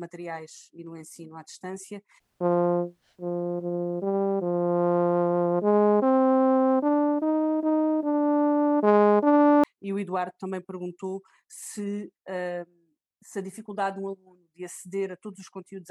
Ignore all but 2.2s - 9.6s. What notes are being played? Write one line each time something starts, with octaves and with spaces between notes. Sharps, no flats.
F3
F3
F3
G3
F3
G#3
C4
D4
D#4
D#4
D4
G#3
D4